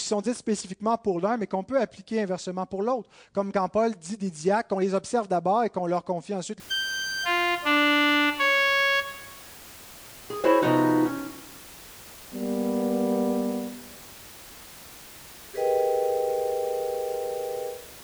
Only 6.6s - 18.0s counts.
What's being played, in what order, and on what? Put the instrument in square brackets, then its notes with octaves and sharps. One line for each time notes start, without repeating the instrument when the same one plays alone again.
[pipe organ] G6
F4
D4
C#5
[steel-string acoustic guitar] G#4
E4 F#4 G#4 C5 C#5
C3 F3 B3 D#4 F#4
C#4
[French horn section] G3 A#3 B3
[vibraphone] G4 G#4 A#4 B4 D#5 G5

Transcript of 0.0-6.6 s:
sont dites spécifiquement pour l'un, mais qu'on peut appliquer inversement pour l'autre. Comme quand Paul dit des diacres, qu'on les observe d'abord et qu'on leur confie ensuite